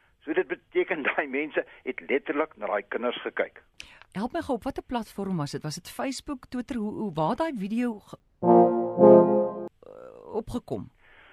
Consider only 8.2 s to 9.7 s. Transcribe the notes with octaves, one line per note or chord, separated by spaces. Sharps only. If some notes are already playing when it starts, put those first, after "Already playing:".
A#2 F3
C3 F3 G#3